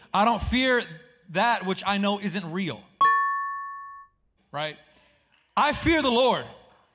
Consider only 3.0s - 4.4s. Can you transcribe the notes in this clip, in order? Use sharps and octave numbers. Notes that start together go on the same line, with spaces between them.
C#6 A6